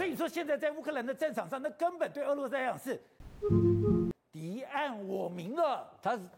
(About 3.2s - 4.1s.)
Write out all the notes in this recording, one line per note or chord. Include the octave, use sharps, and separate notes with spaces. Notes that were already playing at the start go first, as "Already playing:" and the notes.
G#4
G#2 F3 A3 F4
F4
G#4
F3 A3 F4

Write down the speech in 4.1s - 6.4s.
敌暗我明了，他